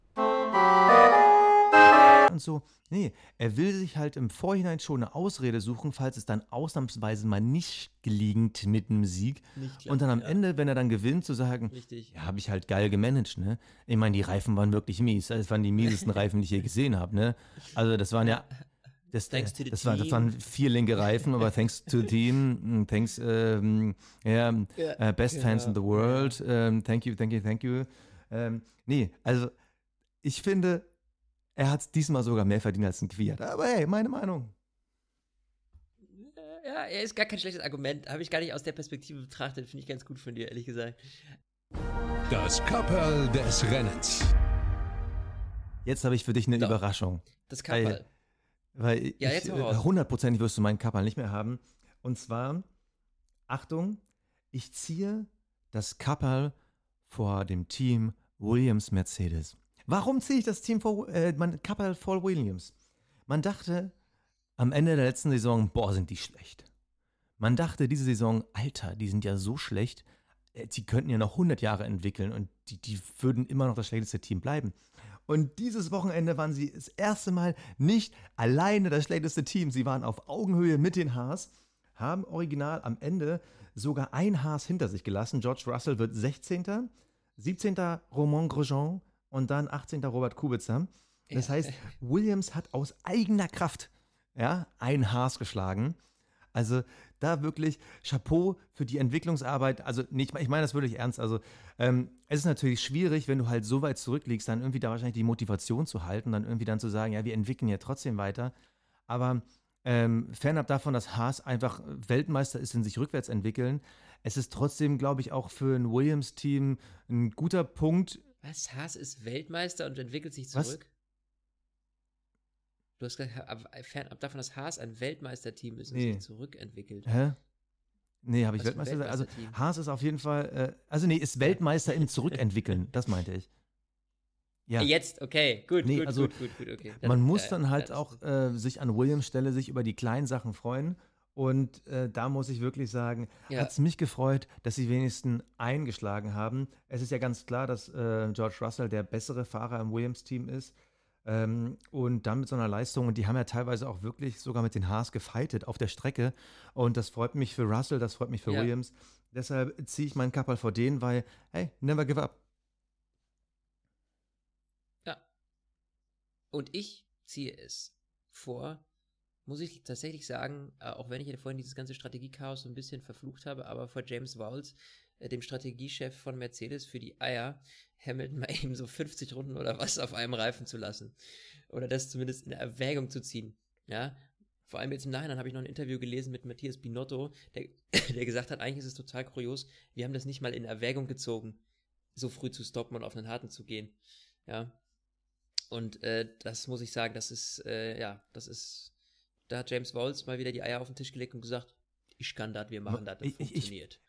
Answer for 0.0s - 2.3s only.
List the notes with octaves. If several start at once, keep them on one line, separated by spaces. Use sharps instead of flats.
A3 C4
F#3 G4 B5
A#3 B3 D5 D#5
G#4
D#4 G#4 C5 E6
C#4 G#4 D5 E5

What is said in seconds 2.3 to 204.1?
und so. Nee, er will sich halt im Vorhinein schon eine Ausrede suchen, falls es dann ausnahmsweise mal nicht gelingt mit dem Sieg. Klappt, und dann am ja. Ende, wenn er dann gewinnt, zu sagen, Richtig. ja, habe ich halt geil gemanagt, ne? Ich meine, die Reifen waren wirklich mies. Das waren die miesesten Reifen, die ich je gesehen habe, ne? Also das waren ja, das, Thanks to the das, war, das team. waren vier linke Reifen, aber thanks to the team, mm, thanks, ähm, ja, äh, best fans in the world, ähm, thank you, thank you, thank you. Ähm, nee, also ich finde, er hat diesmal sogar mehr verdient als ein Quiert. Aber hey, meine Meinung. Ja, er ist gar kein schlechtes Argument. Habe ich gar nicht aus der Perspektive betrachtet. Finde ich ganz gut von dir, ehrlich gesagt. Das Kapperl des Rennens. Jetzt habe ich für dich eine Doch. Überraschung. Das Kapperl. Weil Ja, ich, äh, hundertprozentig wirst du meinen Kapperl nicht mehr haben. Und zwar, Achtung, ich ziehe das Kapperl vor dem Team Williams Mercedes. Warum ziehe ich das Team vor, äh, mein Kapperl vor Williams? Man dachte am Ende der letzten Saison, boah, sind die schlecht. Man dachte diese Saison, Alter, die sind ja so schlecht, äh, sie könnten ja noch 100 Jahre entwickeln und die, die würden immer noch das schlechteste Team bleiben. Und dieses Wochenende waren sie das erste Mal nicht alleine das schlechteste Team. Sie waren auf Augenhöhe mit den Haas, haben original am Ende sogar ein Haas hinter sich gelassen. George Russell wird 16., 17. Romain Grosjean und dann 18. Robert Kubica. Das heißt, Williams hat aus eigener Kraft ja, ein Haas geschlagen. Also da wirklich Chapeau für die Entwicklungsarbeit. Also nicht, ich meine das wirklich ernst. Also ähm, es ist natürlich schwierig, wenn du halt so weit zurückliegst, dann irgendwie da wahrscheinlich die Motivation zu halten, dann irgendwie dann zu sagen, ja, wir entwickeln ja trotzdem weiter. Aber ähm, fernab davon, dass Haas einfach Weltmeister ist in sich rückwärts entwickeln, es ist trotzdem, glaube ich, auch für ein Williams-Team ein guter Punkt. Was? Haas ist Weltmeister und entwickelt sich Was? Du hast gesagt, ab- fernab davon, dass Haas ein Weltmeisterteam ist und Nee. sich zurückentwickelt. Hä? Nee, habe ich Weltmeister gesagt? Also Weltmeisterteam? Haas ist auf jeden Fall, äh, also nee, ist Weltmeister im Zurückentwickeln, das meinte ich. Ja. Jetzt, okay, gut, Nee, gut, also, gut, gut, gut, okay. Man muss äh, dann halt das- auch äh, sich an Williams Stelle sich über die kleinen Sachen freuen. Und äh, da muss ich wirklich sagen, Ja. hat es mich gefreut, dass sie wenigstens eingeschlagen haben. Es ist ja ganz klar, dass äh, George Russell der bessere Fahrer im Williams-Team ist. Ähm, und dann mit so einer Leistung, und die haben ja teilweise auch wirklich sogar mit den Haas gefightet auf der Strecke. Und das freut mich für Russell, das freut mich für Ja. Williams. Deshalb ziehe ich meinen Kappel vor denen, weil, hey, never give up. Ja. Und ich ziehe es vor, muss ich tatsächlich sagen, äh, auch wenn ich ja vorhin dieses ganze Strategiechaos so ein bisschen verflucht habe, aber vor James Vowles, äh, dem Strategiechef von Mercedes, für die Eier, Hamilton mal eben so 50 Runden oder was auf einem Reifen zu lassen. Oder das zumindest in Erwägung zu ziehen. Ja. Vor allem jetzt im Nachhinein habe ich noch ein Interview gelesen mit Matthias Binotto, der, der gesagt hat, eigentlich ist es total kurios, wir haben das nicht mal in Erwägung gezogen, so früh zu stoppen und auf einen harten zu gehen. Ja. Und äh, das muss ich sagen, das ist, äh, ja, das ist, da hat James Walls mal wieder die Eier auf den Tisch gelegt und gesagt, ich kann das, wir machen das, das Ich- ich- funktioniert.